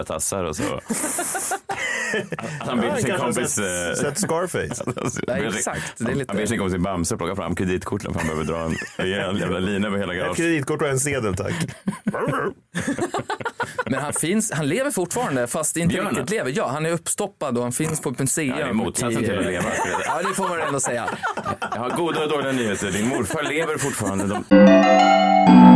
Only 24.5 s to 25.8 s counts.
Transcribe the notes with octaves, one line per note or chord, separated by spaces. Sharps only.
G3 D4 C5
E5
F#5
G5
F#3 B3 D4 A5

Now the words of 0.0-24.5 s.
tassar och så. han ber Han sin kompis... sett, eh, sett Scarface. Nej, exakt. Det är lite- Han ber sin kompis Bamse plocka fram kreditkorten för han behöver dra en rejäl jävla lina över hela Ett garaget. kreditkort och en sedel tack. men han, finns, han lever fortfarande, fast inte Björnen? riktigt lever. Ja, han är uppstoppad och han finns på ett museum. Ja, det är motsatsen till att leva. Ja, det får man ändå säga. Jag har goda och dåliga nyheter. Din morfar lever fortfarande. De